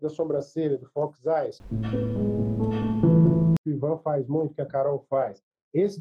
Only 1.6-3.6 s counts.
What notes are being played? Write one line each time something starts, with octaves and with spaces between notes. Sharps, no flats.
A2
B3
G#3
A2
A3
A3
E3
E3